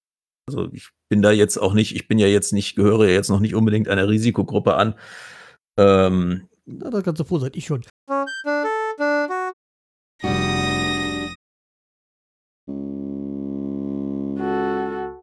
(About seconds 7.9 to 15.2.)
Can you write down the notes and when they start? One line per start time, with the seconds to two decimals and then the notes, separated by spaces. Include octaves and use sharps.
8.10 C#4
8.27 G6
8.46 D4
8.64 A4
9.00 D4
9.30 F#4
10.24 F1 G3 D4 F#4 D#6 A#6
12.68 C#2
14.39 F#4 A4